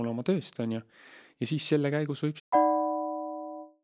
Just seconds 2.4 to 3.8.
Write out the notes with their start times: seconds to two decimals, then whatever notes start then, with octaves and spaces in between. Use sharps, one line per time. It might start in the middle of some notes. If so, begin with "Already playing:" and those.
2.52 D#4 D5 F#5 B5